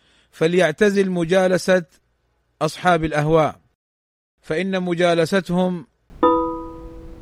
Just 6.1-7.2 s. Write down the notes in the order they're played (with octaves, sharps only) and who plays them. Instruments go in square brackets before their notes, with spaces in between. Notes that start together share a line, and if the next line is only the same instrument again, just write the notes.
[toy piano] E4 B4 G#5 B5 D#6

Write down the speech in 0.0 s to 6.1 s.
فليعتزل مجالسة أصحاب الأهواء فإن مجالستهم